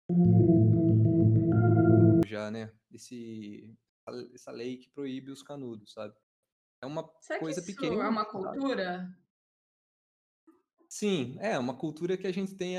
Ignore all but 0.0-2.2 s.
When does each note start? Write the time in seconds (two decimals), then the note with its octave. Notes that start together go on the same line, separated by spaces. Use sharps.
0.09 F3
0.25 A2
0.41 E3
0.56 A2
0.73 E3
0.89 A2
1.05 E3
1.21 A2
1.36 E3
1.52 A2 F4
1.68 E3
1.85 A2
2.01 E3